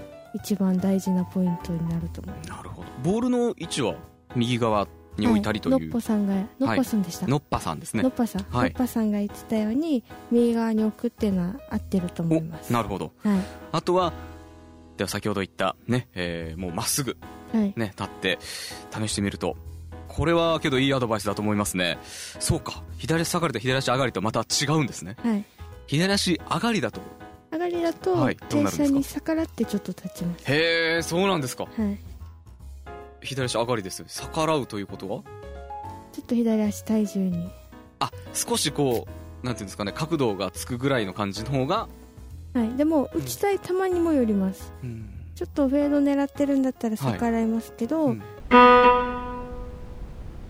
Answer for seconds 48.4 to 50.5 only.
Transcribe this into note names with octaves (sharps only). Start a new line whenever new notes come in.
B3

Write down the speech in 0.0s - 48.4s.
一番大事なポイントになると思います。なるほど。ボールの位置は右側に置いたりという、はい、のっぽさんがのっぽさんでした、のっぱさんですね。のっぱさん、はい。のっぱさんが言ってたように右側に置くっていうのは合ってると思います。おなるほど。はい。あとはでは先ほど言ったね、えーもうまっすぐはい。ね立って試してみるとこれはけどいいアドバイスだと思いますね。そうか。左足下がりと左足上がりとまた違うんですね。はい。左足上がりだと。上がりだと、はい傾斜に逆らってちょっと立ちます。へえそうなんですか。はい。左足上がりです。逆らうということは？ちょっと左足体重に。あ少しこうなんていうんですかね角度がつくぐらいの感じの方がはい。でも打ちたい球にもよります。うん、ちょっとフェード狙ってるんだったら逆らいますけど、うん。